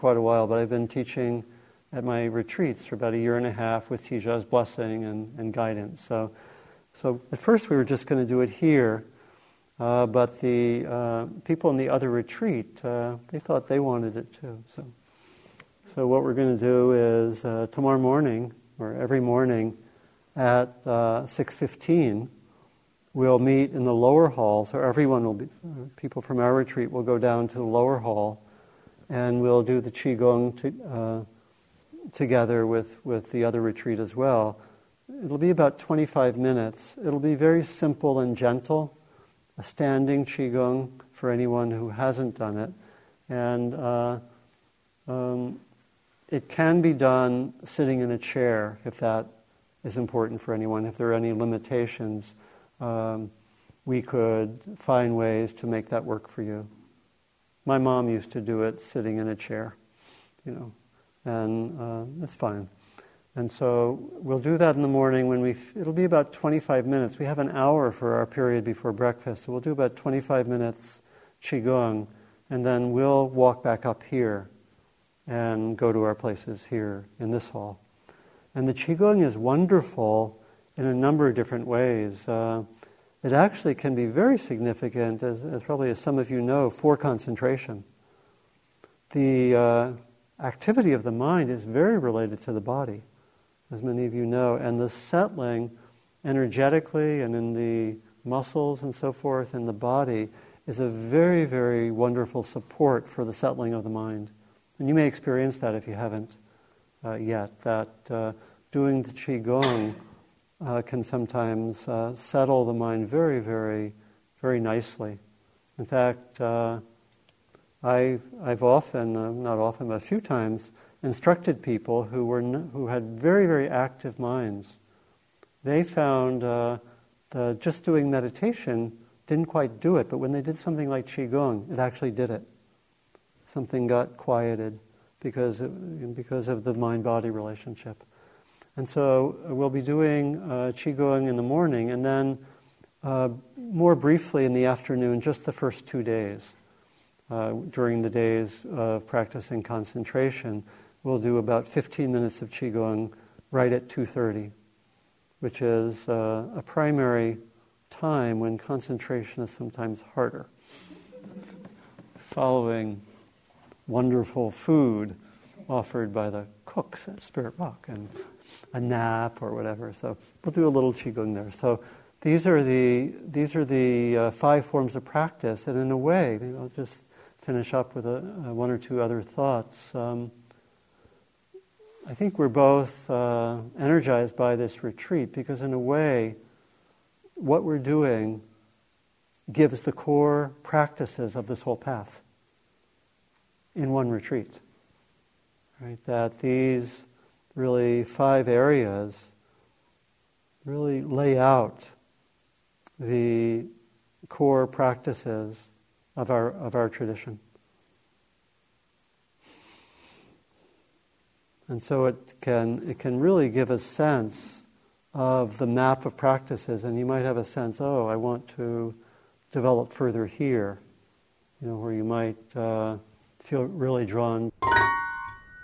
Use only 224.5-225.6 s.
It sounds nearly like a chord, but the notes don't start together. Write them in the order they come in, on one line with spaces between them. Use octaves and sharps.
C6 A#5 F#6 A#6 C#6